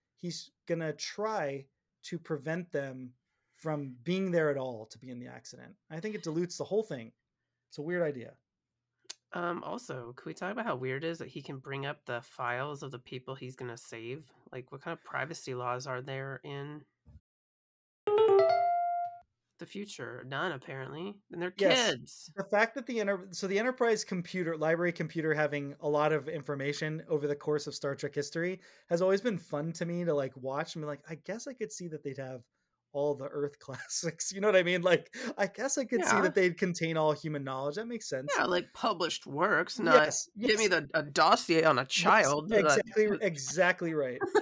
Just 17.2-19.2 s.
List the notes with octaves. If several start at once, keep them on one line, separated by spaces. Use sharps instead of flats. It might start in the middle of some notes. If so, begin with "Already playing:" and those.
G#4
A4
G4
E5
F5